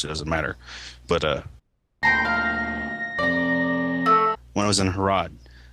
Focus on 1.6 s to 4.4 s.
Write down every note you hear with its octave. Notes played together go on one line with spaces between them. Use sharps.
D2 A#2 G5 A#5 C6 A#6
F5
F2 C3 D5 A#5
A3 E6